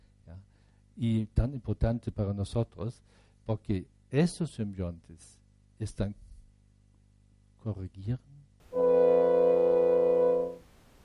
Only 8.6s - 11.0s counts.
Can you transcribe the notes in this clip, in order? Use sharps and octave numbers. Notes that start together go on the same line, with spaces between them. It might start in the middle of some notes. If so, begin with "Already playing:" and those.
F2 B4